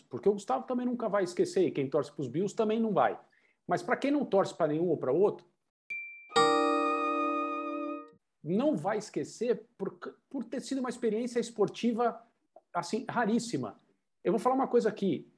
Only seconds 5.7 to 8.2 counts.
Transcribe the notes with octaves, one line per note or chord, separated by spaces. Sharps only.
D7
D4 E4 A#4 D5 G5 D6 D#6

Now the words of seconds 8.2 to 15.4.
não vai esquecer por, por ter sido uma experiência esportiva assim, raríssima. Eu vou falar uma coisa aqui.